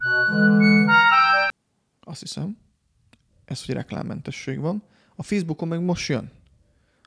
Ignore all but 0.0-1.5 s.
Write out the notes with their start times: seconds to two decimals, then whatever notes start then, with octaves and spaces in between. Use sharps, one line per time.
0.01 B2 F#6
0.29 D3 E3 G#3
0.61 C#7
0.87 A#5 F6
1.11 G5 E6
1.33 D5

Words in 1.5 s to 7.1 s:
azt hiszem, ez, hogy reklámmentesség van. A Facebookon meg most jön.